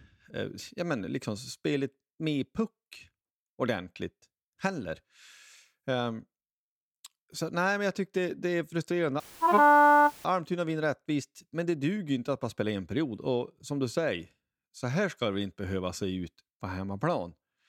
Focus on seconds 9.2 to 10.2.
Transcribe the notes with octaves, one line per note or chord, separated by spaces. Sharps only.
E4
F4
G#3
D4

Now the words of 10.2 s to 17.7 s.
Almtuna vinner rättvist, men det duger ju inte att bara spela en period. Och som du säger, så här ska det inte behöva se ut på hemmaplan.